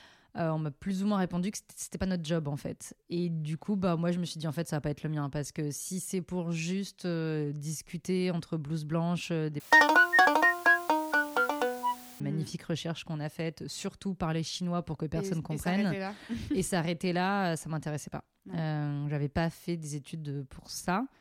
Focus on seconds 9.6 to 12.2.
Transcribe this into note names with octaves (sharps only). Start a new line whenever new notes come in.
D#4 A#6
D4
D#4
F4 F#6
A#6
F#4 G#6
D4
D#4
F4 A#6
F4 G#6
D#4
D4 F#6
B3 F6
D4
B3
B5